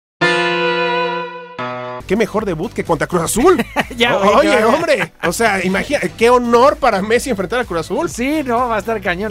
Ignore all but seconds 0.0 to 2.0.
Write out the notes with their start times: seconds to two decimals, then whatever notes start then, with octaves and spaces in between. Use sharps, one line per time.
0.21 F3 F4 B4
1.59 B2